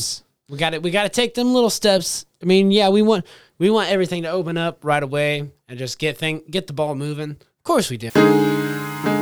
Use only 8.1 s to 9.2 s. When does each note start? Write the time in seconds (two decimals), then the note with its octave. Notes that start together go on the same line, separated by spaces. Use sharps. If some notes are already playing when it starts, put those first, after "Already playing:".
8.15 D3 G#3 D#4 G#4
9.04 D3 G#3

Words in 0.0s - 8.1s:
steps. We got to We got to take them little steps. I mean, yeah, we want we want everything to open up right away and just get thing get the ball moving. Of course we do.